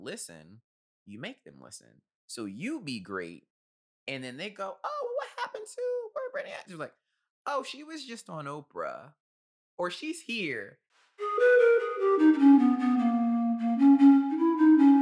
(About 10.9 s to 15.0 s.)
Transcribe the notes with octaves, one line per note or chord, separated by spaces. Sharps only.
G#4
B4
A#4
G#4
G4
D#4
D#4
C#4
B3
B3
A#3
A#3
C#4
C#4
D#4
E4
D#4
C#4